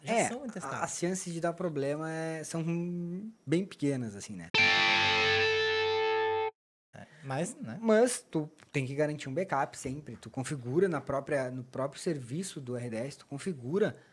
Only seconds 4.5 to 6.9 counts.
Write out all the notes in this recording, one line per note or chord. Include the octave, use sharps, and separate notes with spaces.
A4 G5